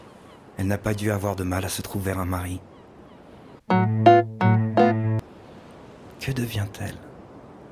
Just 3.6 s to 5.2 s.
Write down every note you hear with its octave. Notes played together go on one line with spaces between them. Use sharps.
A2 F#3
B3 F4
A2 F#3
A2 B3 F4